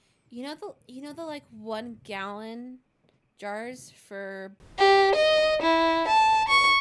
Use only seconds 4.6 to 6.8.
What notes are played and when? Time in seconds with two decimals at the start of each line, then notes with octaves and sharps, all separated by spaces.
4.78 G4
5.15 D#5
5.62 E4
6.08 A5
6.48 C#6